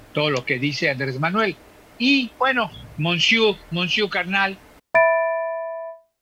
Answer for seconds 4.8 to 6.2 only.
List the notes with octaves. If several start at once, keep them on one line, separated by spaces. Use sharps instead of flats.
E5 B5 A6 D7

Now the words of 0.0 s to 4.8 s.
todo lo que dice Andrés Manuel. Y bueno, Monsieur, Monsieur Carnal,